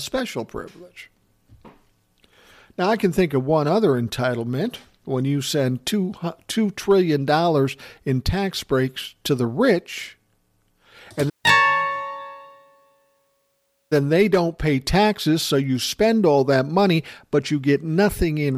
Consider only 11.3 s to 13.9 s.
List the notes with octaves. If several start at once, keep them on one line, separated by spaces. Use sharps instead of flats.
C#5 A5 A#5